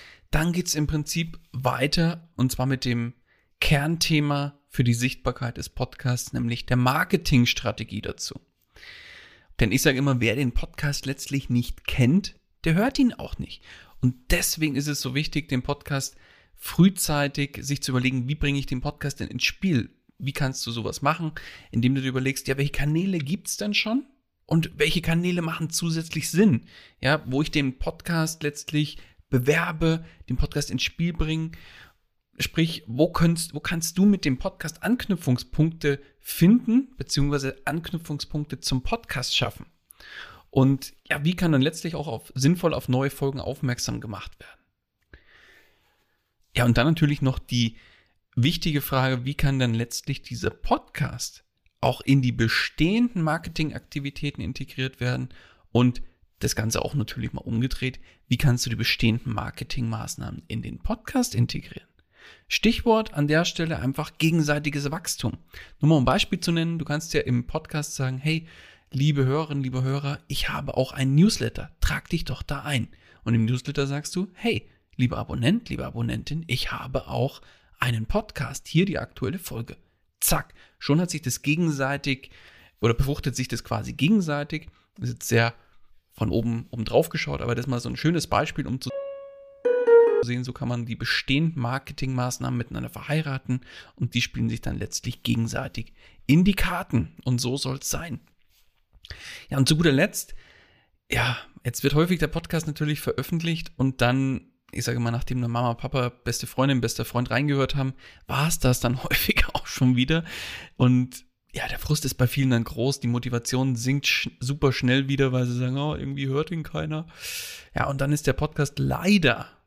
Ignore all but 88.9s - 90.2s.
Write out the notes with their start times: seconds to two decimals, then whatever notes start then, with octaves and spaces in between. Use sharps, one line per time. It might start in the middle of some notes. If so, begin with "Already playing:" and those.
Already playing: C#5
89.65 B4
89.87 A#4
90.07 G#4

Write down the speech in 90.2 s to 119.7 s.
sehen, so kann man die bestehenden Marketingmaßnahmen miteinander verheiraten und die spielen sich dann letztlich gegenseitig in die Karten. Und so soll es sein. Ja, und zu guter Letzt, ja, jetzt wird häufig der Podcast natürlich veröffentlicht und dann, ich sage mal, nachdem eine Mama, Papa, beste Freundin, bester Freund reingehört haben, war es das dann häufig auch schon wieder. Und ja, der Frust ist bei vielen dann groß, die Motivation sinkt sch super schnell wieder, weil sie sagen, oh, irgendwie hört ihn keiner. Ja, und dann ist der Podcast leider